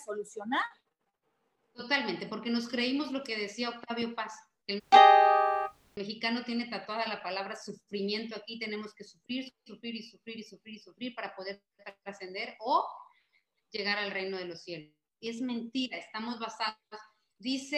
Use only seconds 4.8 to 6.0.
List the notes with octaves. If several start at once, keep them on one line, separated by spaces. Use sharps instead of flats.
G4 G#4 D#5